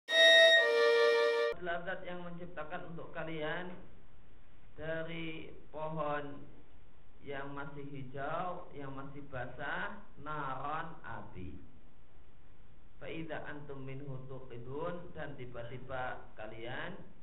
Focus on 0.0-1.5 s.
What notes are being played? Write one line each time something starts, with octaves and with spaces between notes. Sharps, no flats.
E5 A#6
A#4 D5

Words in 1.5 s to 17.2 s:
adalah zat yang menciptakan untuk kalian dari pohon yang masih hijau, yang masih basah, naron api. Faidah antum minhu tuqidun dan tiba-tiba kalian